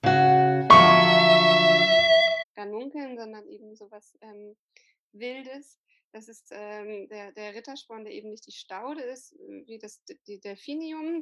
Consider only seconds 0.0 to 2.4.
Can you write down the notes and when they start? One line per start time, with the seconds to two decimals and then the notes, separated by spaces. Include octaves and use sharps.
0.03 C#3 F#4
0.70 D3 F3 F#3 E5 C#6